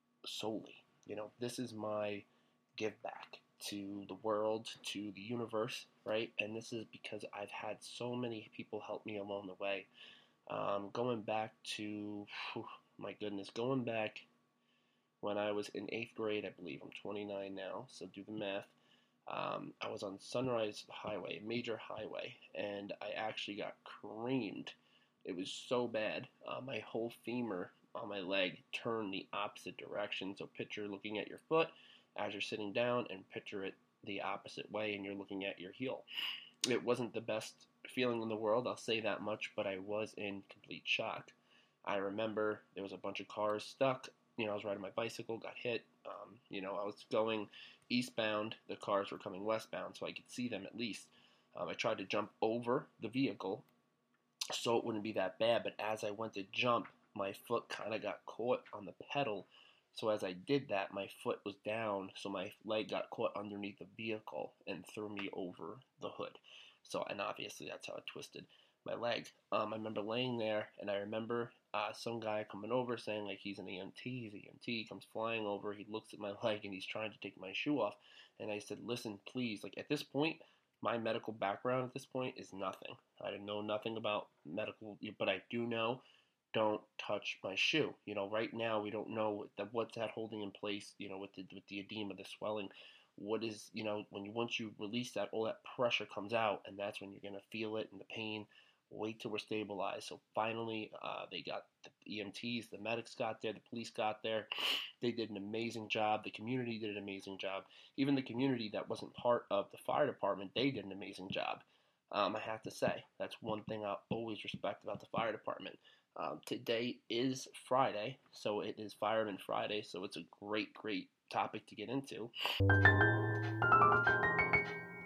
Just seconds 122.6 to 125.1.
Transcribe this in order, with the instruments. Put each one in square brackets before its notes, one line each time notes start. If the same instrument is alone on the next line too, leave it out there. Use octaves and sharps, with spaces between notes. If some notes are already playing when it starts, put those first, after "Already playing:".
Already playing: [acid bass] G2
[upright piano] G6
A6
[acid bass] A2 [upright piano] G6
[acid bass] A#2 [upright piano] F6
[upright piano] E6
D6
F6
G6
[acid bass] E3 [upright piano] A#6
[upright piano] C#7
C#7
[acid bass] F3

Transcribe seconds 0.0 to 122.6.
solely. You know, this is my give back to the world, to the universe, right? And this is because I've had so many people help me along the way. Um, going back to, whew, my goodness, going back when I was in eighth grade, I believe. I'm 29 now, so do the math. Um, I was on Sunrise Highway, major highway, and I actually got creamed. It was so bad. Uh, my whole femur on my leg turned the opposite direction. So picture looking at your foot as you're sitting down, and picture it the opposite way, and you're looking at your heel. It wasn't the best feeling in the world, I'll say that much, but I was in complete shock. I remember there was a bunch of cars stuck you know, I was riding my bicycle, got hit. Um, you know, I was going eastbound. The cars were coming westbound, so I could see them at least. Um, I tried to jump over the vehicle so it wouldn't be that bad, but as I went to jump, my foot kind of got caught on the pedal. So as I did that, my foot was down, so my leg got caught underneath the vehicle and threw me over the hood. So, and obviously that's how it twisted my leg. Um, I remember laying there, and I remember uh, some guy coming over saying like he's an EMT, he's an EMT. He comes flying over, he looks at my leg, and he's trying to take my shoe off. And I said, "Listen, please. Like at this point, my medical background at this point is nothing. I know nothing about medical, but I do know." Don't touch my shoe. You know, right now we don't know that what's that holding in place. You know, with the with the edema, the swelling what is you know when you once you release that all that pressure comes out and that's when you're going to feel it and the pain wait till we're stabilized. So finally, uh, they got the EMTs, the medics got there, the police got there. They did an amazing job. The community did an amazing job. Even the community that wasn't part of the fire department, they did an amazing job. Um, I have to say, that's one thing I always respect about the fire department. Um, today is Friday, so it is Fireman Friday, so it's a great, great topic to get into.